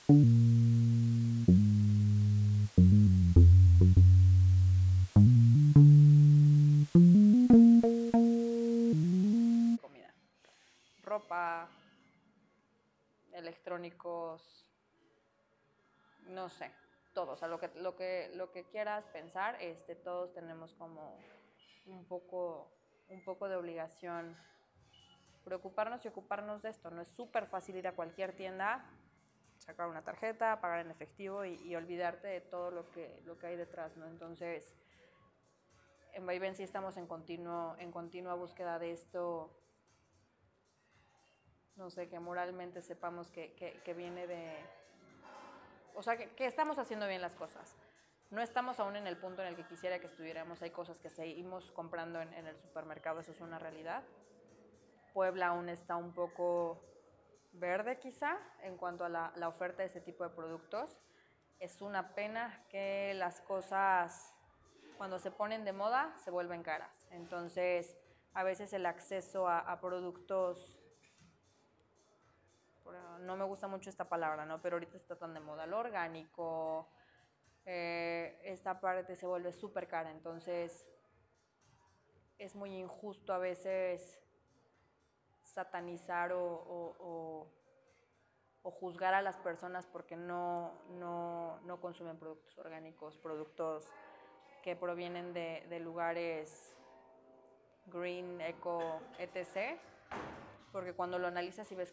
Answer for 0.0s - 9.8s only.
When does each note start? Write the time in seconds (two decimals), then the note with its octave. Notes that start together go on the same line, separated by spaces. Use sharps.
0.09 D3
0.23 A#2
1.48 F#2
1.58 G#2
2.78 F#2
2.92 G#2
3.07 F#2
3.22 F2
3.36 F2
3.52 F#2
3.67 F2
3.81 F#2
3.97 F#2
5.16 G#2
5.27 B2
5.36 A#2
5.55 D3
5.76 D3
6.95 F3
7.15 G#3
7.33 B3
7.50 B3
7.53 A#3
7.83 A#3
8.14 A#3
8.93 D#3
9.03 F3
9.13 F#3
9.23 G#3
9.33 A#3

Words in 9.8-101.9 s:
comida. Ropa, electrónicos, no sé, todo, o sea, lo que, lo que, lo que quieras pensar, este, todos tenemos como un poco, un poco de obligación preocuparnos y ocuparnos de esto. No es súper fácil ir a cualquier tienda, sacar una tarjeta, pagar en efectivo y, olvidarte de todo lo que, lo que hay detrás, ¿no? Entonces, en Vaivén sí estamos en, continuo, en continua búsqueda de esto, no sé, que moralmente sepamos que, que, viene de, o sea, que, que, estamos haciendo bien las cosas. No estamos aún en el punto en el que quisiera que estuviéramos. Hay cosas que seguimos comprando en, el supermercado, eso es una realidad. Puebla aún está un poco verde quizá en cuanto a la, la oferta de ese tipo de productos. Es una pena que las cosas cuando se ponen de moda se vuelven caras. Entonces, a veces el acceso a productos no me gusta mucho esta palabra, ¿no? Pero ahorita está tan de moda lo orgánico, eh, esta parte se vuelve súper cara. Entonces, es muy injusto a veces satanizar o, o- o- o juzgar a las personas porque no, no- no consumen productos orgánicos, productos que provienen de, de lugares green, eco, etc. Porque cuando lo analizas y ves